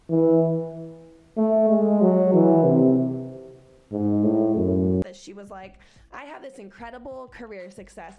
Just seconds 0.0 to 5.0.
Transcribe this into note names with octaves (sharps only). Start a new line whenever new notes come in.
E3
A3
G#3
F#3
E3
C3
G#2
A2
F#2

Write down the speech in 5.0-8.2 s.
this. She was like, "I have this incredible career success.